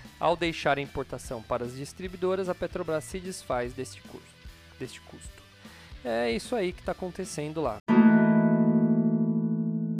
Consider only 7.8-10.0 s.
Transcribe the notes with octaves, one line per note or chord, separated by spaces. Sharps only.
E3 A3 A#3 D#4 F#4